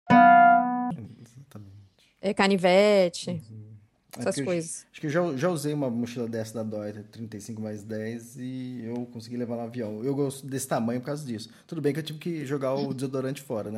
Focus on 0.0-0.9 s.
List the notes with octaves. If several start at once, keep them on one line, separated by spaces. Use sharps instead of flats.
B3 F5